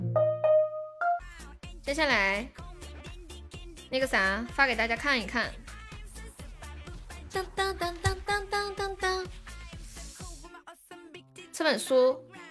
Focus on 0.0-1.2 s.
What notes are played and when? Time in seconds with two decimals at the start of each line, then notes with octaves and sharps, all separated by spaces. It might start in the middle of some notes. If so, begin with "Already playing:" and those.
Already playing: A#2 F3
0.16 D#5
0.44 D#5
1.01 F5